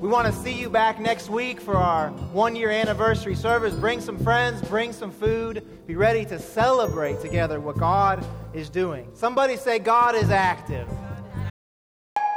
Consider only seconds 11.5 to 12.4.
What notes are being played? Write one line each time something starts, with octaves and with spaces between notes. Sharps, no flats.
G#5